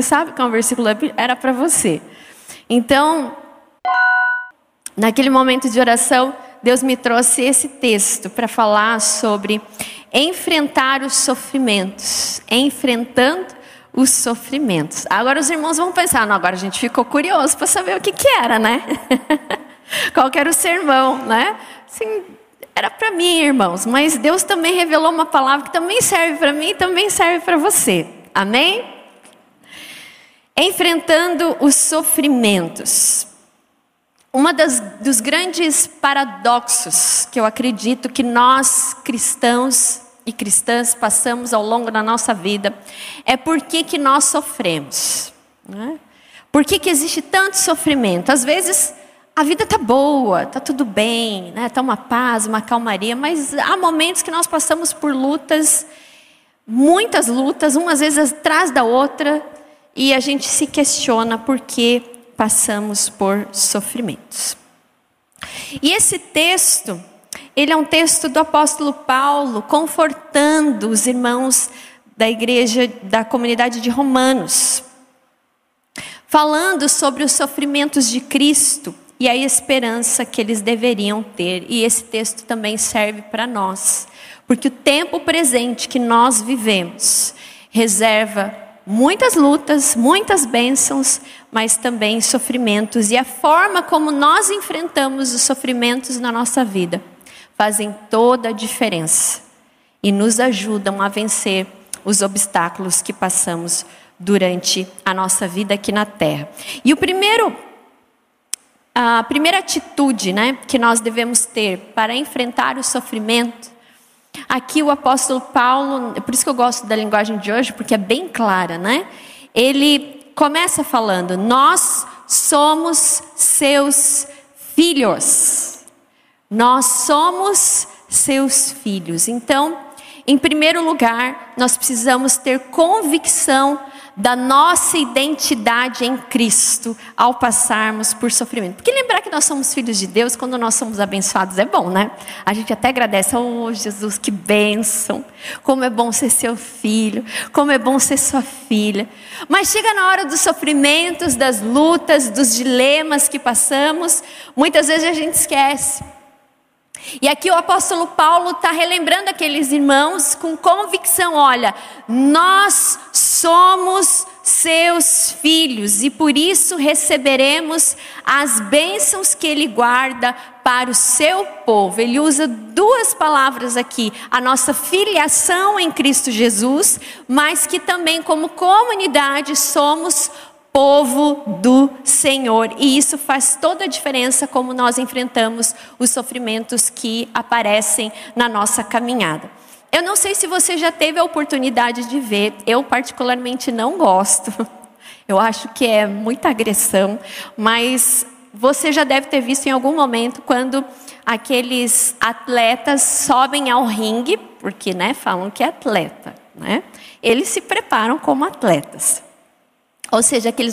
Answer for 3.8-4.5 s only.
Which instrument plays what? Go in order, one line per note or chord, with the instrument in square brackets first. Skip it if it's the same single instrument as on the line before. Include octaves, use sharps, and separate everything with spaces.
[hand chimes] F#5
C6
B5
F#6